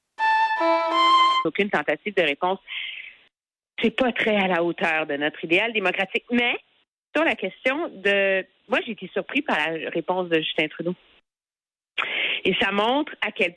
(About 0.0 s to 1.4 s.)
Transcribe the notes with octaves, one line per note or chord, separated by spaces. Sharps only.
A5
E4
C6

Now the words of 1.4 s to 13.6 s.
aucune tentative de réponse. C'est pas très à la hauteur de notre idéal démocratique. Mais sur la question de, moi j'ai été surpris par la réponse de Justin Trudeau. Et ça montre à quel